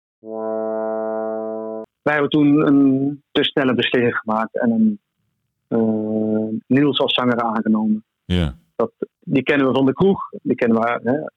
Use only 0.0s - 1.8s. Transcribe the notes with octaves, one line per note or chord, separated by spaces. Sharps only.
A2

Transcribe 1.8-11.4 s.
wij hebben toen een te snelle beslissing gemaakt en een eh, Niels als zanger aangenomen. ja. Dat, die kennen we van de kroeg, die kennen we hè,